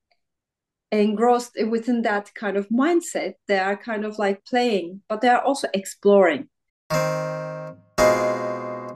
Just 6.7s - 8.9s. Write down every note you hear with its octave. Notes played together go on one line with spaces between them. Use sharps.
D#3 C4
B2 G#3 C4 D#4 F4